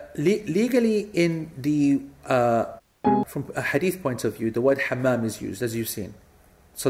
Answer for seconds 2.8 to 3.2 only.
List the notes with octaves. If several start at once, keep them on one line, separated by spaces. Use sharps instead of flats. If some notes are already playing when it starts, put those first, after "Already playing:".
C3 G#3 B3 G#5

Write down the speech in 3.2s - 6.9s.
from a hadith point of view, the word hammam is used, as you've seen. So